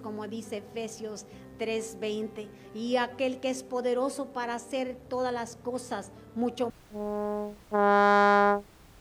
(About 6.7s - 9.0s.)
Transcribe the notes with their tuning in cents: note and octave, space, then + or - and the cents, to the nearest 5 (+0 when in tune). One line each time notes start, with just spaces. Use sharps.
G#3 +5
G#3 -40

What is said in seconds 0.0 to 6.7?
como dice Efesios 3:20. Y aquel que es poderoso para hacer todas las cosas, mucho